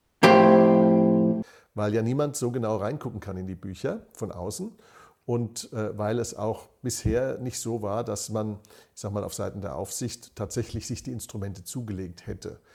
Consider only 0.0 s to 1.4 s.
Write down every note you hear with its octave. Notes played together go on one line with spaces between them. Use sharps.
F2 A2 G4 C5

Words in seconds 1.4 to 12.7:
weil ja niemand so genau reingucken kann in die Bücher von außen und äh, weil es auch bisher nicht so war, dass man, ich sag mal, auf Seiten der Aufsicht tatsächlich sich die Instrumente zugelegt hätte.